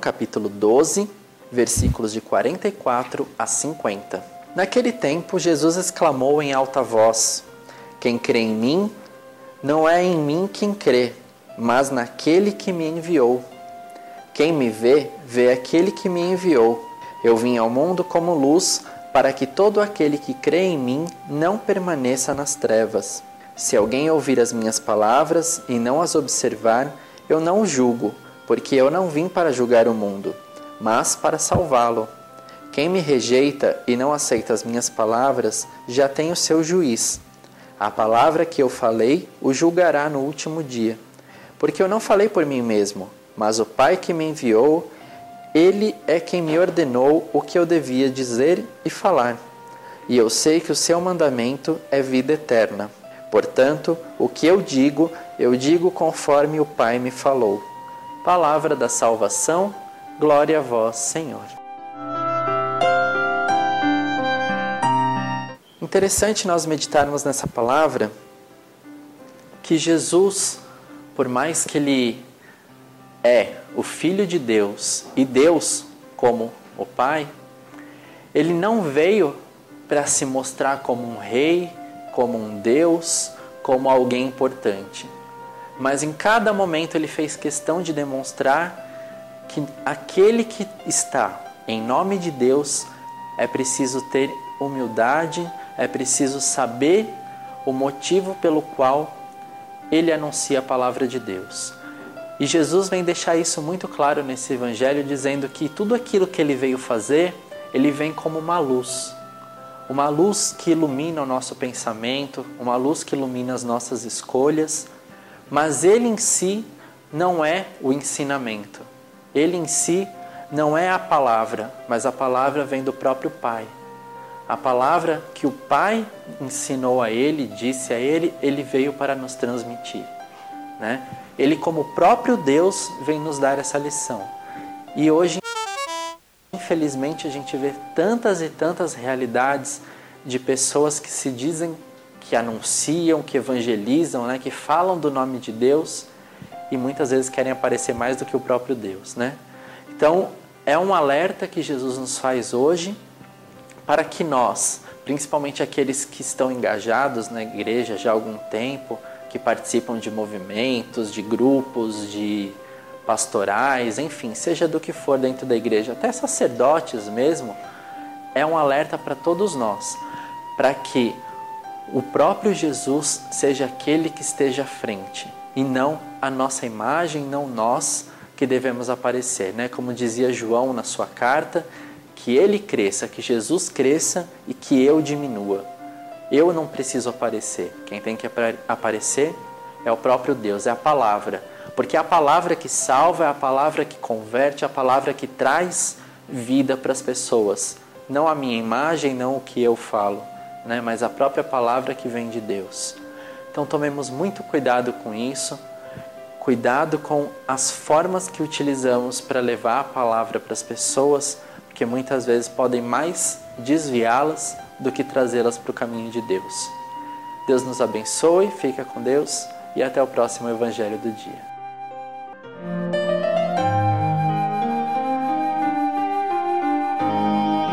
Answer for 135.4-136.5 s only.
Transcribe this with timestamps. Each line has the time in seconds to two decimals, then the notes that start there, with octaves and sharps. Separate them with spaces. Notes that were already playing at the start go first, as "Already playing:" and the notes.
135.44 A#4
135.55 A4
135.66 G4
135.76 C#5
135.87 E4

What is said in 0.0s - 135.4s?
capítulo 12, versículos de 44 a 50. Naquele tempo, Jesus exclamou em alta voz: Quem crê em mim, não é em mim quem crê, mas naquele que me enviou. Quem me vê, vê aquele que me enviou. Eu vim ao mundo como luz, para que todo aquele que crê em mim não permaneça nas trevas. Se alguém ouvir as minhas palavras e não as observar, eu não o julgo, porque eu não vim para julgar o mundo, mas para salvá-lo. Quem me rejeita e não aceita as minhas palavras já tem o seu juiz. A palavra que eu falei o julgará no último dia. Porque eu não falei por mim mesmo, mas o Pai que me enviou, ele é quem me ordenou o que eu devia dizer e falar. E eu sei que o seu mandamento é vida eterna. Portanto, o que eu digo, eu digo conforme o Pai me falou. Palavra da salvação, glória a vós, Senhor. Interessante nós meditarmos nessa palavra que Jesus, por mais que ele é o Filho de Deus e Deus como o Pai, ele não veio para se mostrar como um rei, como um Deus, como alguém importante. Mas em cada momento ele fez questão de demonstrar que aquele que está em nome de Deus é preciso ter humildade, é preciso saber o motivo pelo qual ele anuncia a palavra de Deus. E Jesus vem deixar isso muito claro nesse evangelho, dizendo que tudo aquilo que ele veio fazer, ele vem como uma luz. Uma luz que ilumina o nosso pensamento, uma luz que ilumina as nossas escolhas, mas ele em si não é o ensinamento. Ele em si não é a palavra, mas a palavra vem do próprio Pai. A palavra que o Pai ensinou a ele, disse a ele, ele veio para nos transmitir. Né? Ele, como próprio Deus, vem nos dar essa lição. E hoje,